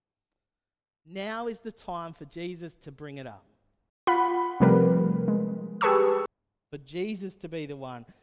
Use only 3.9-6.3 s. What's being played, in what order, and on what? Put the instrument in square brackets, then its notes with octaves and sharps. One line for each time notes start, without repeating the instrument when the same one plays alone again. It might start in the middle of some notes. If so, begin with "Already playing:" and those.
[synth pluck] F4 F#5 B5
C3 F3 G3 A3 A#4 B4
G#3
G4 G#4 B4 A5 C#6 E6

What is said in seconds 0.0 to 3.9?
Now is the time for Jesus to bring it up,